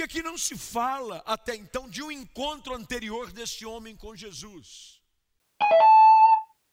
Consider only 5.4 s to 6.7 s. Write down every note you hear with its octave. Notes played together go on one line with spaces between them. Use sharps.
G#5
E5
A5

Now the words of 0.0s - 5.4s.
aqui não se fala até então de um encontro anterior desse homem com Jesus.